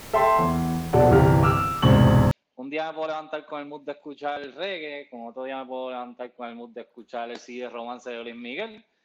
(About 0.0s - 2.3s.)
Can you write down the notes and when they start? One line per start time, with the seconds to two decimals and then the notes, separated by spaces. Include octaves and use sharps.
0.13 A4 E5 G5 A5 C6
0.38 E2
0.93 A#1 B2 A4 D5 F#5
1.11 G1 C2 E3 G4 F5 F6
1.43 D6 E6 F6
1.82 E1 C2 G#2 C#6 F#7